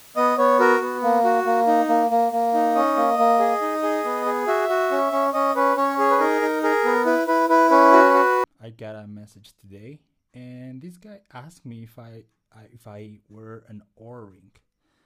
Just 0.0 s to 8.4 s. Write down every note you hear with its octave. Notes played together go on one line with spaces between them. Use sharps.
B3 D#5
B3 C#5
F#4 A#4
B3
A#3
F#4
A#3
D#4
A#3
A#3
A#3
D#4
C#4 D#5
A#3
A#3
G#4
D#4
G#4
B3
G#4
F#4 E5
F#4
C#4
C#4
C#4 D#5
C#4 B4
C#4 C#5
G#4 C#5
B4
D#4 A#4
D#4
G#4 A#4
B3
E4 B4
E4 B4
E4 B4
C#4 B4
F#4
F#4